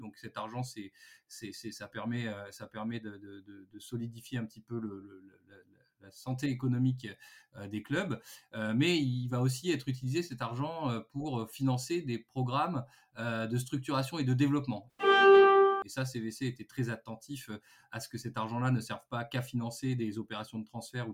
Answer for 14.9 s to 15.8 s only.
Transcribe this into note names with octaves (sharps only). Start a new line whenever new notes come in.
G4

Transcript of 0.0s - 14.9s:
Donc cet argent, ça permet, permet de, solidifier un petit peu le, la santé économique des clubs. mais il va aussi être utilisé cet argent pour financer des programmes de structuration et de développement.